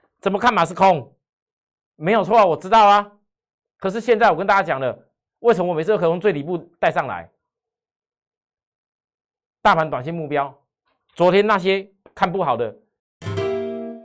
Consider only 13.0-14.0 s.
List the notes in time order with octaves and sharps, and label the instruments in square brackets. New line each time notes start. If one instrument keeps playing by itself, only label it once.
[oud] E2 G#2 C3
A#3 E4 G4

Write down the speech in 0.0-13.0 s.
怎么看嘛是空，没有错，我知道啊。可是现在我跟大家讲了，为什么我每次都可以从最底部带上来？大盘短线目标，昨天那些看不好的，